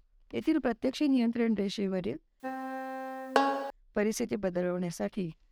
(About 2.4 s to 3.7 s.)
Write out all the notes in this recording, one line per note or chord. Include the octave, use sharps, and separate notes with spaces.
C4
C#4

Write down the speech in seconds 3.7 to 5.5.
परिस्थिती बदलवण्यासाठी